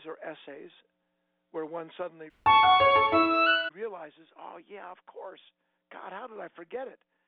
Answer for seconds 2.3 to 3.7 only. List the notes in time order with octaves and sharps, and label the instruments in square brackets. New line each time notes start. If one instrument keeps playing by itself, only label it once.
[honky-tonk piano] A5 [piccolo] C#6
[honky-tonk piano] F#5
C#5
A4
[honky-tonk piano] E4 [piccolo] E6
[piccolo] E6
F#6